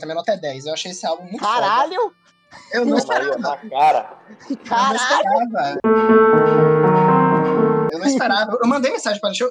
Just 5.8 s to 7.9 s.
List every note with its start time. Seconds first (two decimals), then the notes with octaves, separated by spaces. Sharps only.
5.84 A3
6.09 A3
6.33 D#3
6.58 D#3
6.83 F#3
7.08 C4
7.32 D#3
7.57 A3